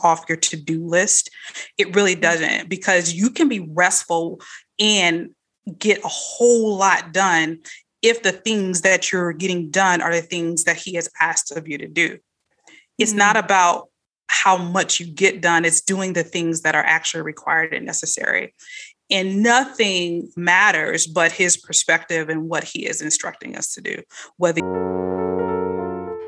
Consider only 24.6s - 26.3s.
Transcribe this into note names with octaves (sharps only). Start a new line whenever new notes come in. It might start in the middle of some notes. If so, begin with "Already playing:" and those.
Already playing: F#2 A4 A#4
A4
A#4
A4
A#4
A4
F4
A4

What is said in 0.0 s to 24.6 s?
off your to do list. It really doesn't, because you can be restful and get a whole lot done if the things that you're getting done are the things that He has asked of you to do. It's mm-hmm. not about how much you get done, it's doing the things that are actually required and necessary and nothing matters but his perspective and what he is instructing us to do. Whether